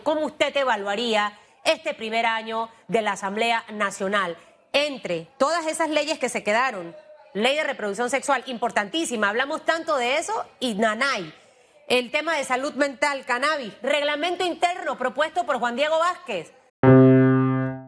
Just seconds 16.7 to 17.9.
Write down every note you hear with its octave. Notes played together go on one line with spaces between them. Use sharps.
C3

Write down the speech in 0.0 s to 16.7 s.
¿Cómo usted evaluaría este primer año de la Asamblea Nacional? Entre todas esas leyes que se quedaron, ley de reproducción sexual, importantísima, hablamos tanto de eso, y Nanay el tema de salud mental, cannabis, reglamento interno propuesto por Juan Diego Vázquez.